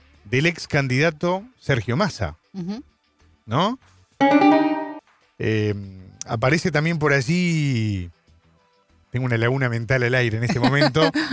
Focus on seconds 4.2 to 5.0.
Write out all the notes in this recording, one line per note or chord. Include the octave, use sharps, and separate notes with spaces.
C#4
D4
G4
D#4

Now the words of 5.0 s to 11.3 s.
Eh, aparece también por allí, tengo una laguna mental al aire en este momento,